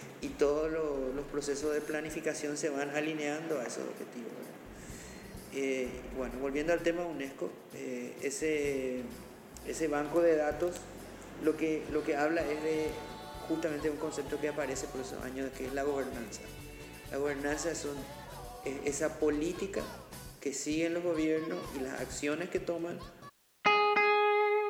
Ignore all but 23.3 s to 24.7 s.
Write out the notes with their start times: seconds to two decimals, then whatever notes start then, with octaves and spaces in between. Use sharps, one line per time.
23.66 G#4
23.96 G#4